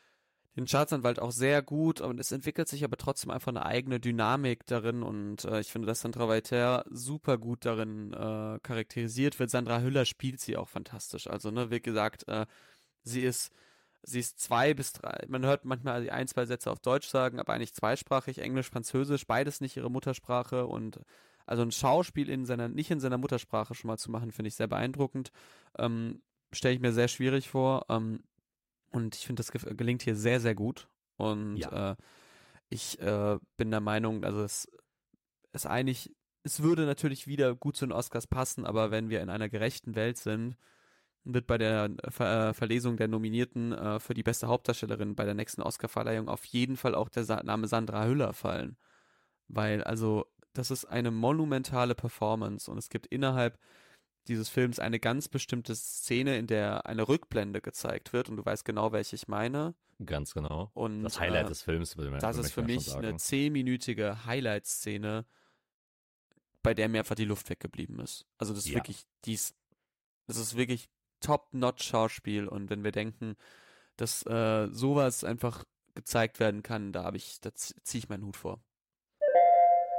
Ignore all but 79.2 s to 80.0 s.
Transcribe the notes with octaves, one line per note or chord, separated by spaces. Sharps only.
D5
C5
F5